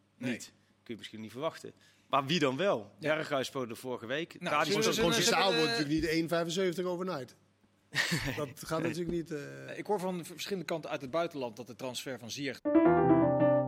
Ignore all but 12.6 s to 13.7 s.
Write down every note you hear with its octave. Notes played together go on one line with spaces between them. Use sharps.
D4
E4
E2 F4
G4
C3
E4
C3 D4
C3 D4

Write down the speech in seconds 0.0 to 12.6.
Nee. niet. Kun je misschien niet verwachten. Maar wie dan wel? Ja. Berghuis speelde vorige week. Nou, eh, wordt natuurlijk niet 1,75 overnight. dat gaat natuurlijk niet... eh, Eh, Ik hoor van verschillende kanten uit het buitenland dat de transfer van Ziyech